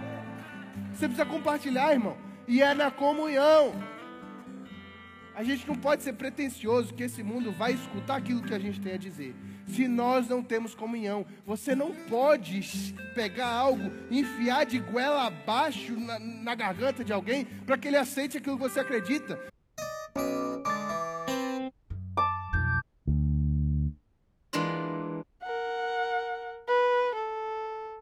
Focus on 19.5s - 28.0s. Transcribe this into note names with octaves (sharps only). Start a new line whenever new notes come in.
D5 D#5
B1 B2 C#4 B4 D6
D3 G#3 D6 A6
E3
C4 B4 C5
F#2
A5 D6
B1 F2 G6
D2
E3 G#3 A#3 D4 F4
A#4 F#5
B4
A4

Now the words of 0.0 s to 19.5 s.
Você precisa compartilhar, irmão, e é na comunhão. A gente não pode ser pretensioso que esse mundo vai escutar aquilo que a gente tem a dizer. Se nós não temos comunhão, você não pode pegar algo, enfiar de goela abaixo na, na garganta de alguém para que ele aceite aquilo que você acredita.